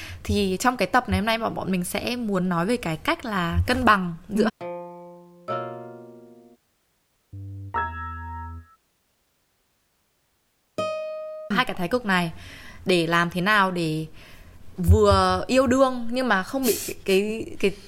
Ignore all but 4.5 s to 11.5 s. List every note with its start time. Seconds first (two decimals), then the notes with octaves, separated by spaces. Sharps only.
4.61 F3 C5
5.48 B2 A#3 F4 C#5 E6
7.33 G2
7.74 E2 A#5 E6 G#6
10.78 D#5